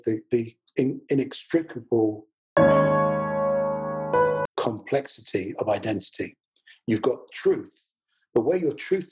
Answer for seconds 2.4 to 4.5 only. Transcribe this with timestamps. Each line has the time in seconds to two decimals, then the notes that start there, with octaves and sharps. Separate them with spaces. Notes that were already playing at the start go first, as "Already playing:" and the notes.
2.57 D#2 D#3 G#3 C#4 C#5
4.13 B4